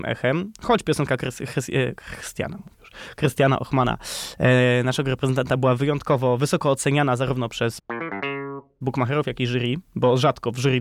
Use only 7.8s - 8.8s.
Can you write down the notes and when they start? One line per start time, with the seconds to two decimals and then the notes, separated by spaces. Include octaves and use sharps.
7.90 A#2
8.01 E3
8.12 G2
8.23 C#3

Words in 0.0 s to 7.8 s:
echem, choć piosenka Krystiana, Krystiana Ochmana, e, naszego reprezentanta, była wyjątkowo wysoko oceniana zarówno przez